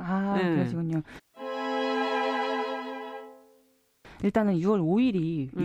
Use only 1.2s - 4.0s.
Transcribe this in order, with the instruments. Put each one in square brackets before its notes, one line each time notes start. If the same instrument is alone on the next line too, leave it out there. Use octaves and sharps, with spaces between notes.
[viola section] C4 A4 E5 G#5 B5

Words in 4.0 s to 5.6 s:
일단은 6월 5일이 음.